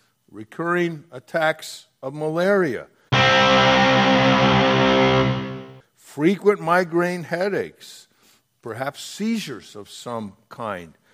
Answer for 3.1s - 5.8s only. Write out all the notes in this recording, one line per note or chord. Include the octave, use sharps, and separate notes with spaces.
C2 C4